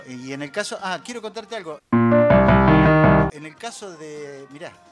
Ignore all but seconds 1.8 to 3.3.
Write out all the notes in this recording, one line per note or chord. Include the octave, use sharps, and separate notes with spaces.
A#2
D4
C2
C2
D#3
D#3
C2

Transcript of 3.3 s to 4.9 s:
En el caso de, mirá,